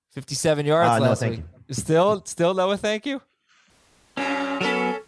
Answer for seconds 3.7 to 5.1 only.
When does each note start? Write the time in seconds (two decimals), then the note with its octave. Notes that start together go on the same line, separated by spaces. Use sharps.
4.17 F#2 A#2 C#4
4.61 F#3 B3 C#4 A4 A#4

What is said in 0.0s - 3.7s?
57 yards Uh, no, last thank week. Still, still Noah, thank you.